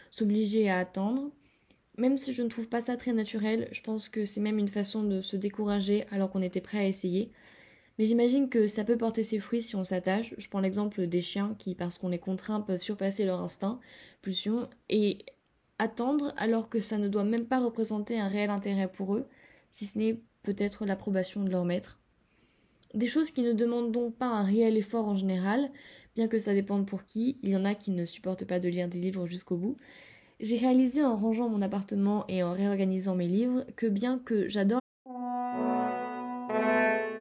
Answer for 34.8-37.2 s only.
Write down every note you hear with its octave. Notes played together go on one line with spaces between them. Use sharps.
B3
B2 F#3 A3
B2 G#3 A3